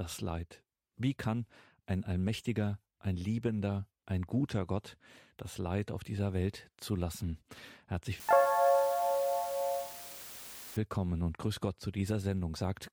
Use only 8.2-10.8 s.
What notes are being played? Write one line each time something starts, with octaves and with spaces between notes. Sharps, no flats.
C#5 F5 A5